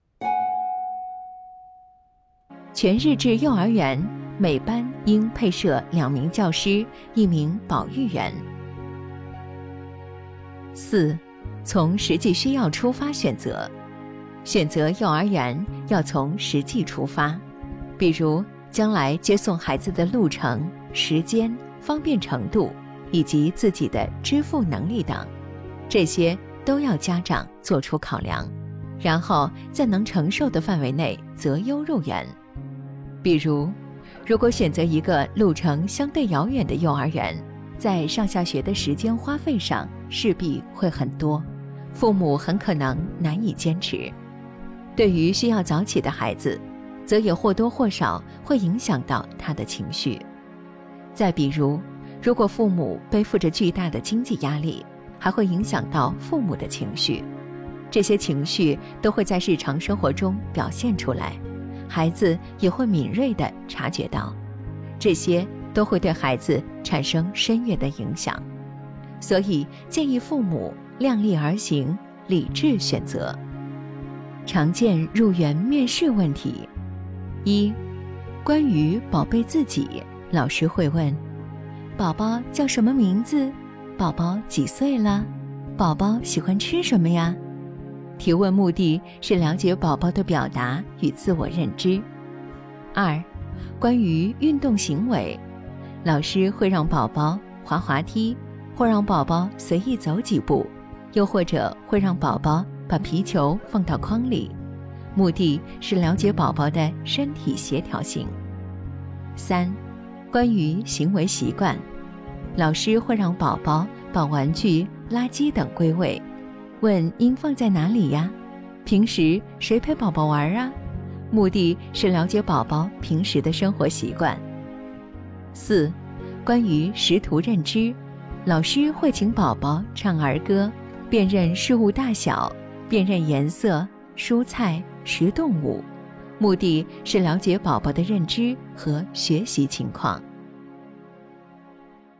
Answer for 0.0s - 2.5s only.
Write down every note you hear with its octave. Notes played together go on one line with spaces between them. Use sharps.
F#5 G#5